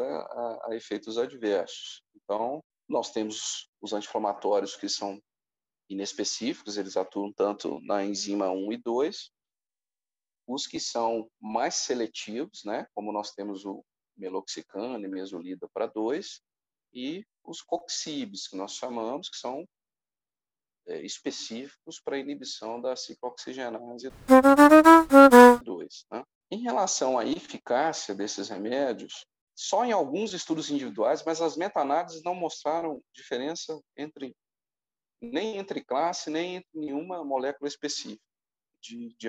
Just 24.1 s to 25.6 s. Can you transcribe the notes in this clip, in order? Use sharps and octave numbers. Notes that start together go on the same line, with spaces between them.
C4
C#4
D4
D#4
E4
C#4
B3